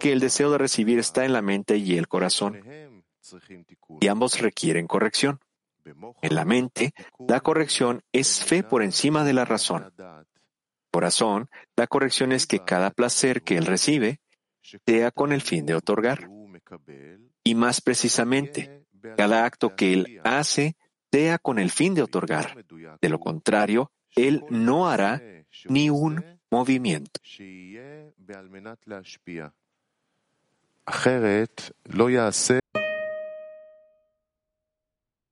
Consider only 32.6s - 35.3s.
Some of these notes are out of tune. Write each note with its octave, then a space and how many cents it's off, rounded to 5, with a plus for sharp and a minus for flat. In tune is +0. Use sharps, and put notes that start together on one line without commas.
D#5 +0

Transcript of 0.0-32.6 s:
que el deseo de recibir está en la mente y el corazón y ambos requieren corrección. En la mente, la corrección es fe por encima de la razón. Corazón, la corrección es que cada placer que él recibe sea con el fin de otorgar. Y más precisamente, cada acto que él hace sea con el fin de otorgar. De lo contrario, él no hará ni un movimiento.